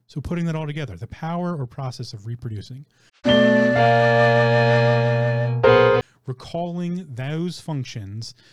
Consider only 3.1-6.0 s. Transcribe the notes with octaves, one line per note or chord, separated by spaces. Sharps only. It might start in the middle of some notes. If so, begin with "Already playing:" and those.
B2 A3 D5 G7
B2 A#3 F5 G#5
B1 A#2 B3 G#4 A#4 C5